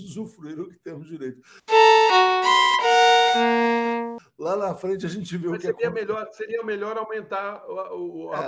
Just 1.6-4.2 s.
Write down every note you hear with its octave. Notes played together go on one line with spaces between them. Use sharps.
A4 A#5
F#4
B5 C6
A#4 F#5
A#3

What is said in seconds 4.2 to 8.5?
Lá na frente a gente vê Mas o que seria é melhor Seria melhor aumentar a, a é.